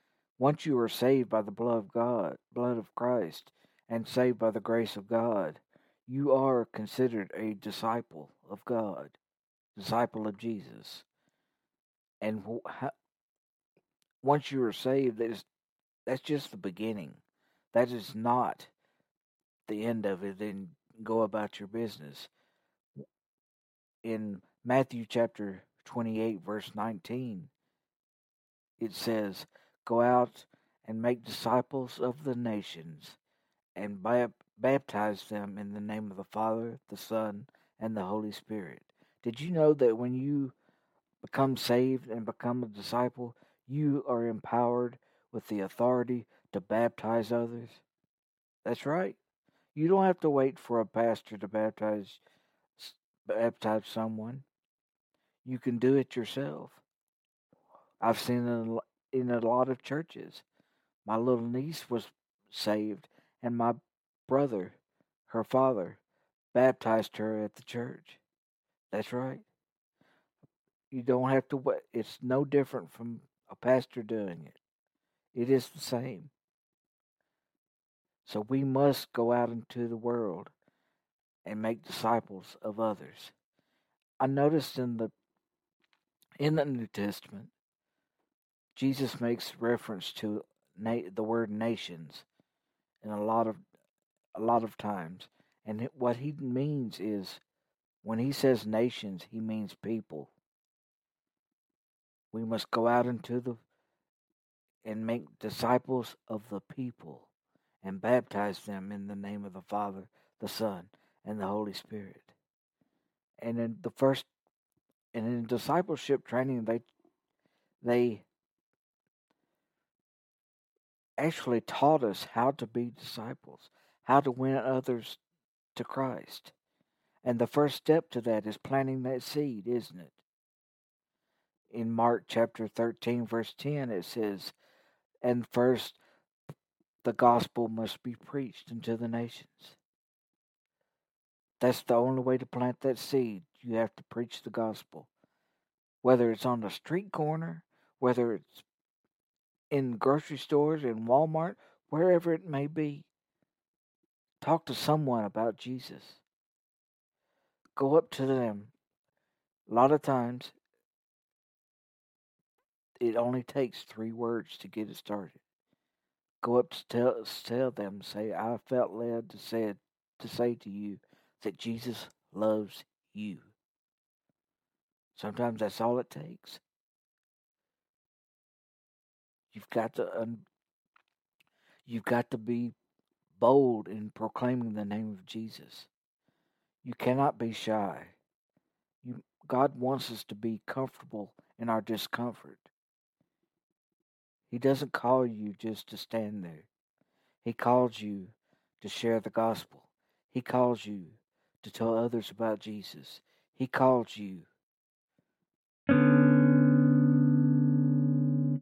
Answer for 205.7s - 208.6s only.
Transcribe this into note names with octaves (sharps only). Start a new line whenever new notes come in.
D3 B3 C#4